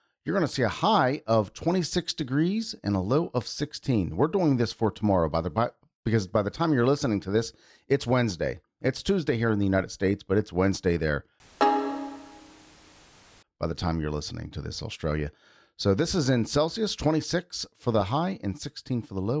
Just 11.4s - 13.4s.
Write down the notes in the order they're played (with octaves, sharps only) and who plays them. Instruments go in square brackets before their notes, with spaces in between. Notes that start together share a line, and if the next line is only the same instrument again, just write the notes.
[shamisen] C#4 D#4 G#4